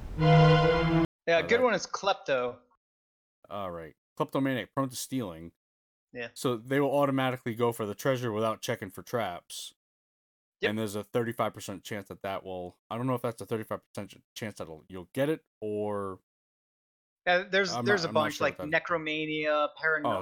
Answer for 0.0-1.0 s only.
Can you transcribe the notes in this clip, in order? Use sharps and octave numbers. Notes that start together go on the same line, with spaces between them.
D#3 B4 F5 C6
E3